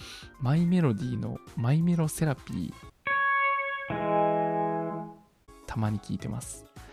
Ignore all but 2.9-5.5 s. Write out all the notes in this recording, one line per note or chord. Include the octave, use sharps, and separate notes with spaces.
C#5
E3 G#3